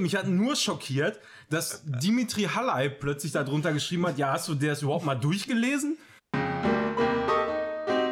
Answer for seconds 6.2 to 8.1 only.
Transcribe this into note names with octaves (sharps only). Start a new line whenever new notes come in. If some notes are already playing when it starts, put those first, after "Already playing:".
F2 C#3
D2 G3 A#3
D#2 C3 A#3 B5
G4 A4 D#5 C#6 D#6
D#4
C4 D#4 F#4 G4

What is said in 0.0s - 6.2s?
Mich hat nur schockiert, dass Dimitri Hallei plötzlich da drunter geschrieben hat: Ja, hast du das überhaupt mal durchgelesen?